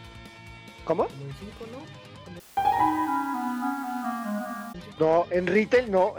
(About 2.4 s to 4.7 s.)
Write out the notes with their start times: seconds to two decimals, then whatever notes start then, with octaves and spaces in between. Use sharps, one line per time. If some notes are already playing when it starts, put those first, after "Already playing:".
2.57 G5
2.65 G#5
2.72 A#5
2.79 D#4 G#5 B5
3.07 C#4
3.34 B3
3.63 C#4
3.84 B3
4.04 A#3
4.25 G#3
4.40 B3
4.45 A#3